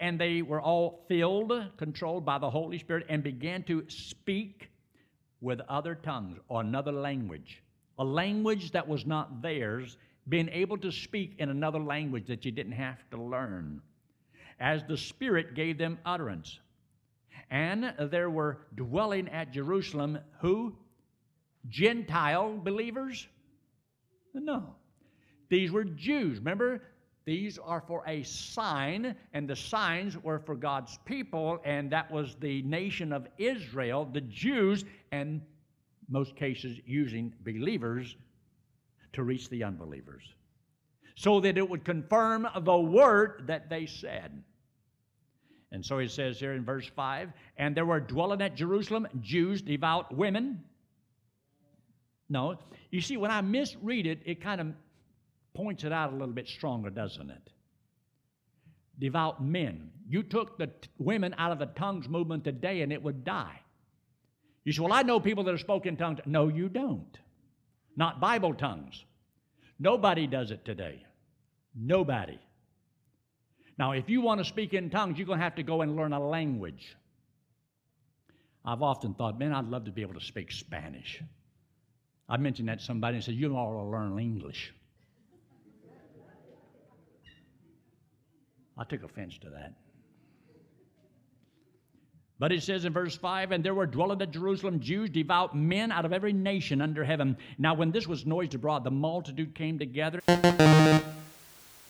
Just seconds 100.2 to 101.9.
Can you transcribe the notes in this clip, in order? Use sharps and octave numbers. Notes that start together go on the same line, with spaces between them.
F3
F3
D#3